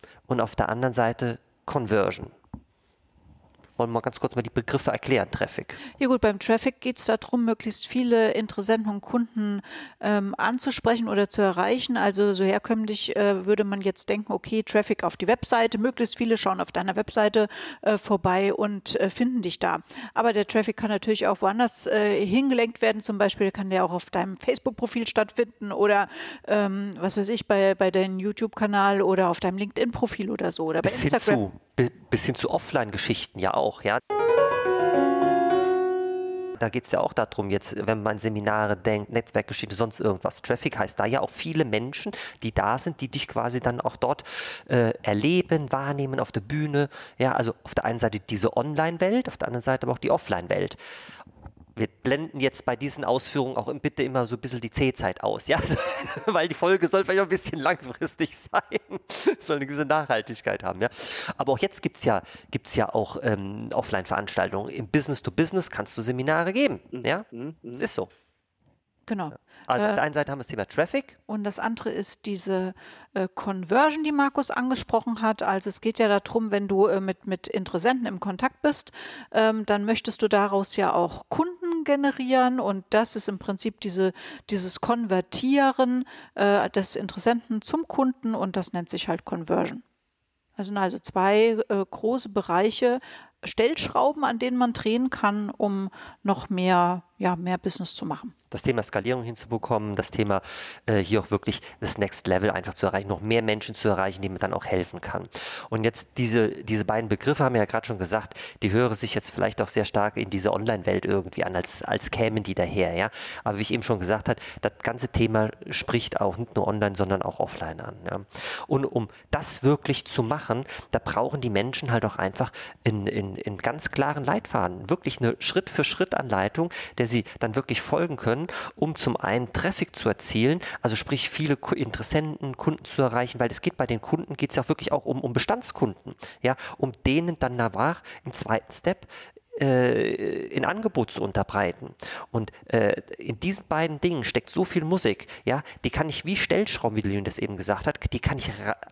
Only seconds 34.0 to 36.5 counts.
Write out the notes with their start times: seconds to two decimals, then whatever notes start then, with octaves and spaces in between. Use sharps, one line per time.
34.10 G#4
34.19 A#4
34.28 B4
34.37 C#5
34.51 B4
34.65 F#4
34.79 F4
34.94 C#4
35.22 F4
35.50 F#4